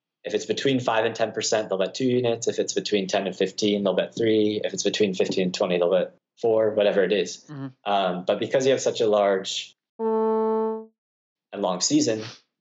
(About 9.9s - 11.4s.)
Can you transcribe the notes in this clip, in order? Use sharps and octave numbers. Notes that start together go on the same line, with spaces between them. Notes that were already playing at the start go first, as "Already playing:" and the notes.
A3